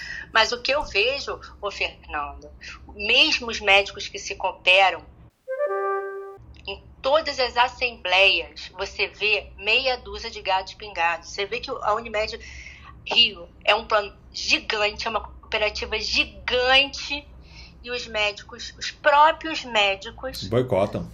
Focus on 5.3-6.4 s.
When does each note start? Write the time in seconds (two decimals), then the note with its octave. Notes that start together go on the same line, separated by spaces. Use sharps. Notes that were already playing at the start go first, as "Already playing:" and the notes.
5.48 C5
5.58 D5
5.68 G4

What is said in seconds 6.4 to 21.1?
em todas as assembleias, você vê meia dúzia de gatos pingados. Você vê que a Unimed Rio é um plano gigante, é uma cooperativa gigante e os médicos, os próprios médicos, boicotam.